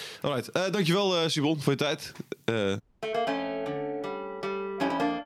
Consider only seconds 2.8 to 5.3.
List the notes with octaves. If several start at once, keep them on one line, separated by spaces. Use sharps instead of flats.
A3
A#3
F2 A3 C#4
D3
G3
G3
F2 C#4 E4
C#4
A#3 D4